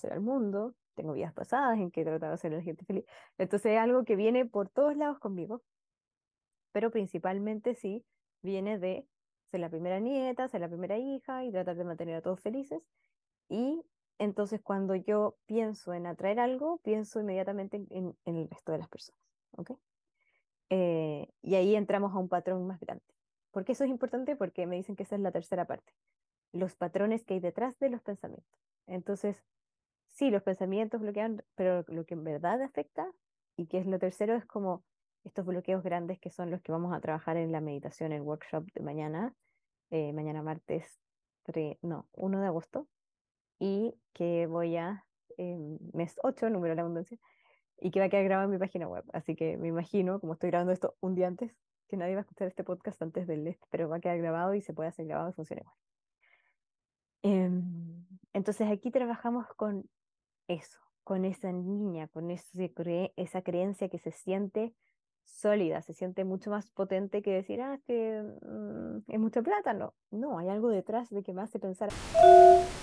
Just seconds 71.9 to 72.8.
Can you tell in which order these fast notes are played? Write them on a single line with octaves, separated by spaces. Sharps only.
E5 F5 F#4